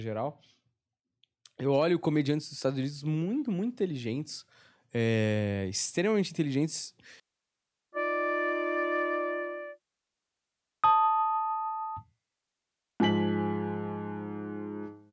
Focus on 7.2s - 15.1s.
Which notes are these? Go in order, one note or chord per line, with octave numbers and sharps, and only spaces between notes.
D#4 F4 D5
A5 D#6
G#2 F3 G#3 G#5 B6 F#7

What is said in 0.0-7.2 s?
geral. Eu olho comediantes dos Estados Unidos muito, muito inteligentes, é, extremamente inteligentes